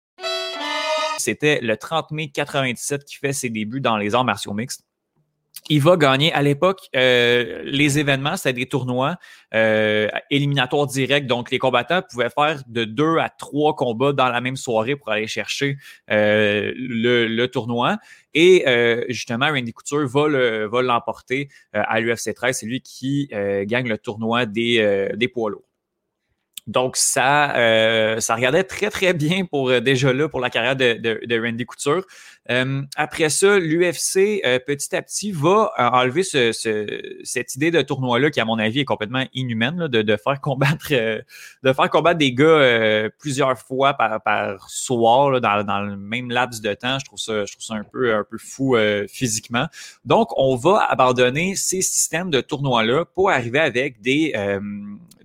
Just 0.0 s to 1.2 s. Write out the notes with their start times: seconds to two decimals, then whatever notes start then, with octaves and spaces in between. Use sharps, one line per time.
0.19 F#4 E5
0.58 D4 D#5 A#5 B5 D#6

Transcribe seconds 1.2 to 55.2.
C'était le 30 mai 97 qui fait ses débuts dans les arts martiaux mixtes il va gagner. À l'époque, euh, les événements, c'était des tournois euh, éliminatoires directs. Donc, les combattants pouvaient faire de deux à trois combats dans la même soirée pour aller chercher euh, le, tournoi. Et justement, Randy Couture va l'emporter à l'UFC 13. C'est lui qui gagne le tournoi des, des poids lourds. Donc, ça, euh, ça regardait très, très bien pour euh, déjà là pour la carrière de, de, de Randy Couture. Euh, après ça, l'UFC, petit à petit, va enlever ce, ce, cette idée de tournoi-là qui, à mon avis, est complètement inhumaine, là, de, de, faire combattre de faire combattre des gars plusieurs fois par, par soir là, dans, dans, le même laps de temps. Je trouve ça, je trouve ça un peu, un peu fou physiquement. Donc, on va abandonner ces systèmes de tournois-là pour arriver avec des